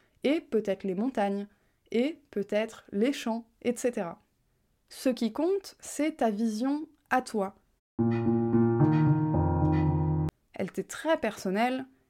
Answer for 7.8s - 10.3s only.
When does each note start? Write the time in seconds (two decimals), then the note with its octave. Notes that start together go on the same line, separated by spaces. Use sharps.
7.99 A#2
8.26 A#2
8.53 A#2
8.80 D#3
9.07 D#3
9.34 F2
9.61 D#3
9.88 D#3